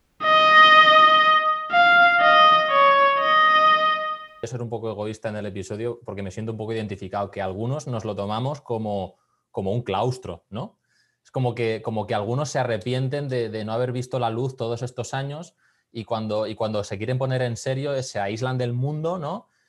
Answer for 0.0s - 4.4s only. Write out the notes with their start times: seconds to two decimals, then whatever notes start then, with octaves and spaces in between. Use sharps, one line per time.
0.24 D#5
1.72 F5
2.21 D#5
2.71 C#5
3.20 D#5